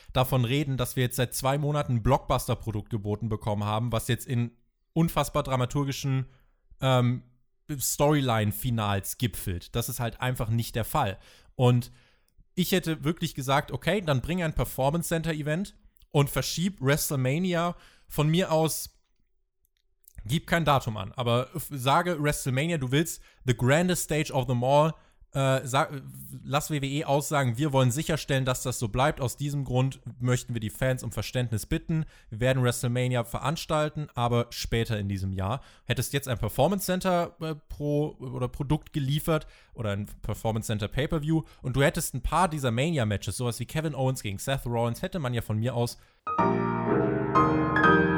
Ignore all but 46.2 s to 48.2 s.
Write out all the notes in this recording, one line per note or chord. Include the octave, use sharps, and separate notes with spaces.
D#6
A#1 A#2 G3 A#5 D6
C2 C3 D#3 G#3
F1 D#2 D#3 C6 D#6
G#6
F2 D#3 G3 D#6 G6